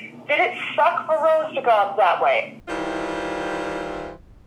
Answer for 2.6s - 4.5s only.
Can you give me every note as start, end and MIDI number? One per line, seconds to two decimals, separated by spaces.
2.68 4.12 51
2.68 4.12 52
2.68 4.12 55
2.68 4.12 64
2.68 4.12 65
2.68 4.12 72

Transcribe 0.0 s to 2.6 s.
Did it suck for Rose to go up that way?